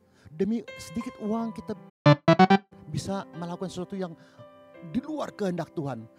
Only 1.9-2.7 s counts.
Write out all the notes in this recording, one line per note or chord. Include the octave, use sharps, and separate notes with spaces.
D3
E3
F#3
G3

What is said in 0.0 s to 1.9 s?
demi sedikit uang kita